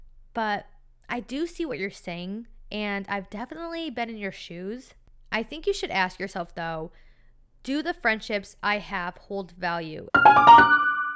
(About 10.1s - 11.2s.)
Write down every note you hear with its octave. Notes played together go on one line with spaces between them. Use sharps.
F6
G#5
D6
A#5
F#6